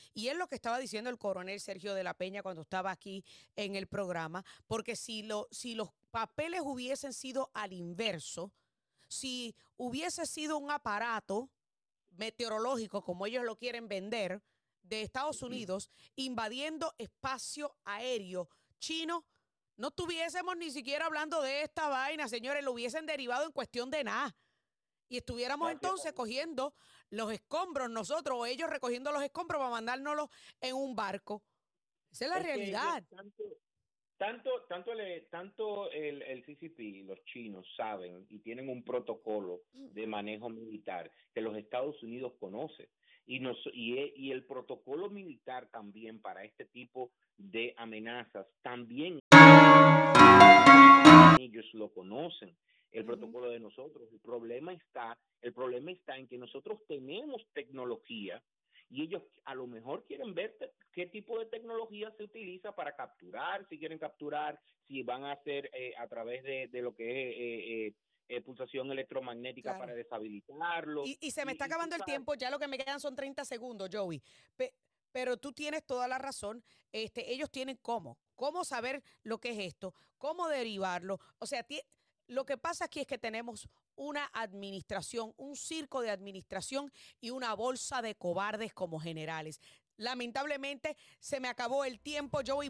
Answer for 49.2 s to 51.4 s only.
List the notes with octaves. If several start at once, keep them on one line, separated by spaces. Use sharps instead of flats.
D#3 C#4 D4 C#5
G2 B2
F5
C#4
E2 C3 D#4